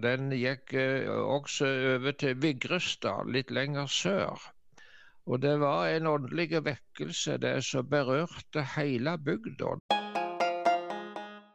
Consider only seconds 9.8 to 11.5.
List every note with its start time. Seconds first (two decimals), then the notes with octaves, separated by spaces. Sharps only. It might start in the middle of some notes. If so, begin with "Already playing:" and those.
9.90 G#3 G#5
10.15 F3 G#5
10.40 F3 F5
10.65 F3 F5
10.90 G#3
11.16 G#3